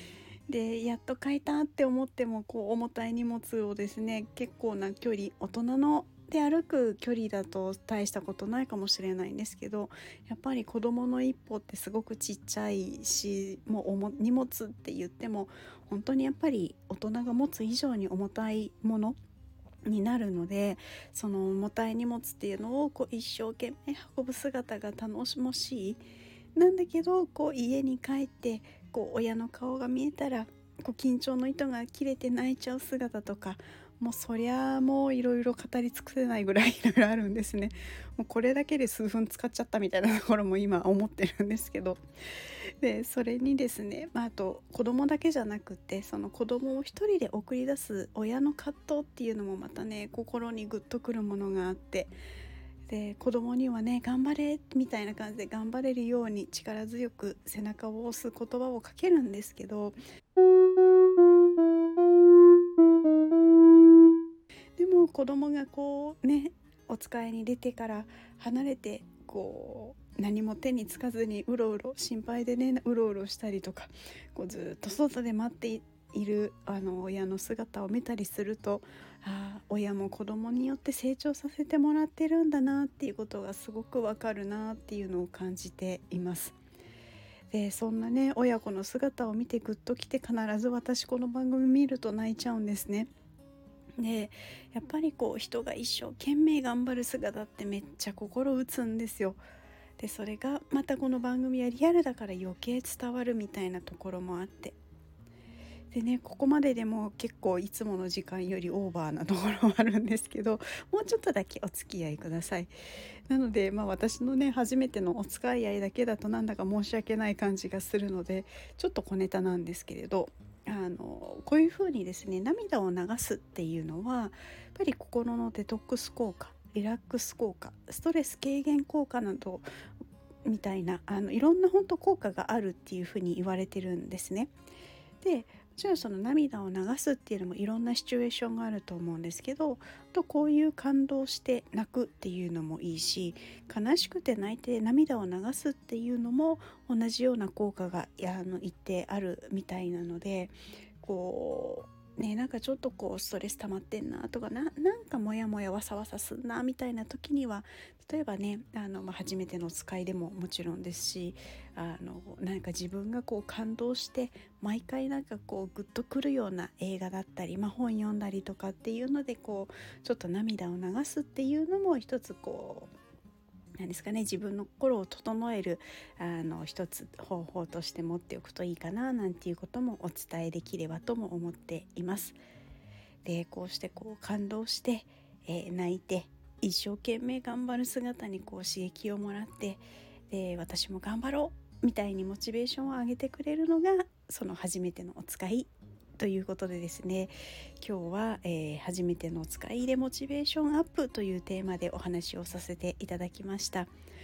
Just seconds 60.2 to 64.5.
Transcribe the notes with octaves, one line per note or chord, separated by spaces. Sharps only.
F#4
F#4
F4
E4
F4
E4
D#4
E4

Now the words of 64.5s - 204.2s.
でも子供がこうねお使いに出てから離れてこう何も手につかずにうろうろ心配でねうろうろしたりとかこうずっと外で待っているあの親の姿を見たりするとああ親も子供によって成長させてもらってるんだなっていうことがすごくわかるなっていうのを感じています。でそんなね親子の姿を見てグッときて必ず私この番組見ると泣いちゃうんですね。でやっぱりこう人が一生懸命頑張る姿ってめっちゃ心打つんですよ。でそれがまたこの番組はリアルだから余計伝わるみたいなところもあってでねここまででも結構いつもの時間よりオーバーなところもあるんですけどもうちょっとだけお付き合いくださいなのでまあ私のね初めてのお使い合いだけだとなんだか申し訳ない感じがするのでちょっと小ネタなんですけれどあのこういうふうにですね涙を流すっていうのはやっぱり心のデトックス効果リラックス効果ストレス軽減効果などみたいなあのいろんな本当効果があるっていうふうに言われてるんですね。でもちろんその涙を流すっていうのもいろんなシチュエーションがあると思うんですけどとこういう感動して泣くっていうのもいいし悲しくて泣いて涙を流すっていうのも同じような効果があの一定あるみたいなのでこうねなんかちょっとこうストレス溜まってんなとかななんかモヤモヤわさわさすんなみたいな時には例えばねあの、まあ、初めての使いでももちろんですしあのなんか自分がこう感動して毎回なんかこうグッとくるような映画だったり、まあ、本読んだりとかっていうのでこうちょっと涙を流すっていうのも一つこう何ですかね自分の心を整えるあの一つ方法として持っておくといいかななんていうこともお伝えできればとも思っています。でこうしてこう感動して、えー、泣いて一生懸命頑張る姿にこう刺激をもらってで私も頑張ろうみたいにモチベーションを上げてくれるのがその初めてのお使いということでですね今日は、えー、初めての使い入れモチベーションアップというテーマでお話をさせていただきました。